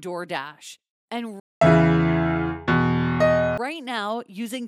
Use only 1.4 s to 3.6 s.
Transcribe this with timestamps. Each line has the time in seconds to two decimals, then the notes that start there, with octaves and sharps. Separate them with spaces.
1.61 E2 C#3 E3 E5
2.67 E2 B2
3.20 D#5